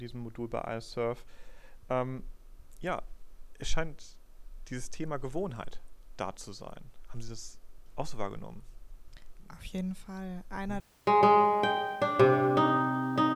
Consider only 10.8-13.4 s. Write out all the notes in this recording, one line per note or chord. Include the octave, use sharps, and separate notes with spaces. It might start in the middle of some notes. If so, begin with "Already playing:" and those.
G#3
G#3
G5
D4
C3
D#4
D#4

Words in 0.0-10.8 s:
diesem Modul bei iSurf. Ähm, ja, es scheint dieses Thema Gewohnheit da zu sein. Haben Sie das auch so wahrgenommen? Auf jeden Fall. Einer